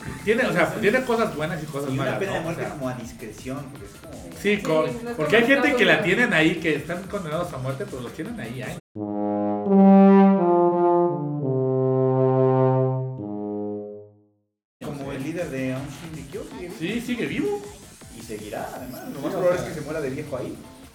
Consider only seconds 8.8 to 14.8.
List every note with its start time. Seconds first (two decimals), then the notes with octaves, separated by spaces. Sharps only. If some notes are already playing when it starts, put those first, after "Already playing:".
8.96 G#2
9.67 G3
10.38 F3
10.72 F3
11.08 D3
11.43 C3
13.19 G#2